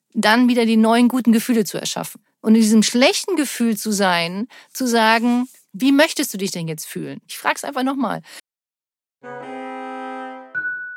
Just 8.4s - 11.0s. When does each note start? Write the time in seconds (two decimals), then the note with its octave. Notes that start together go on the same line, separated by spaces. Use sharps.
9.22 C#3 B3
9.41 C4 E4 G#4
10.55 F#6